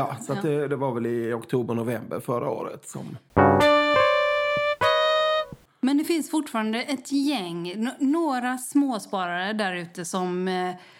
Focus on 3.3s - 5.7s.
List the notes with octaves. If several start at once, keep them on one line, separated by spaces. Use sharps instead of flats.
G2 C#3 F#4
D4 D5
C5 C#5
B4 C#5 D#5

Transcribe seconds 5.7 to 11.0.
Men det finns fortfarande ett gäng, några småsparare där ute som